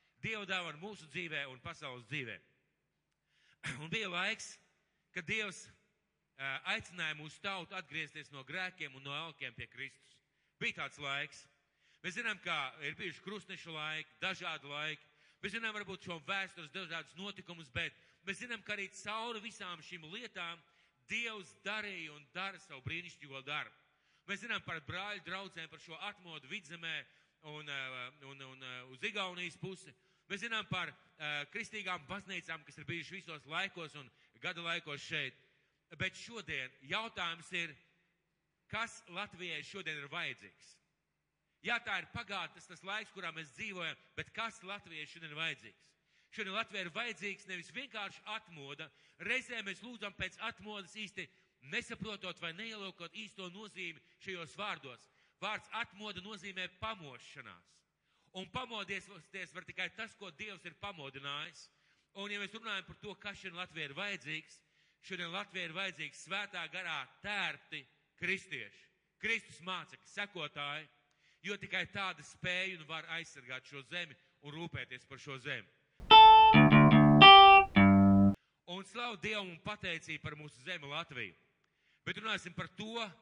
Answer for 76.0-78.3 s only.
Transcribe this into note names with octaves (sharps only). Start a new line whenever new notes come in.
A4
D2
D2
D2
G4
G2